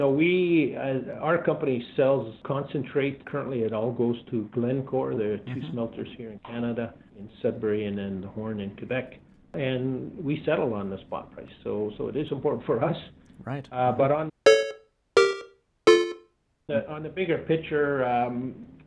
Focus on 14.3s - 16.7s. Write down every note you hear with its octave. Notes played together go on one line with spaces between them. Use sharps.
A4 C#5
G4 A#4
F4 A4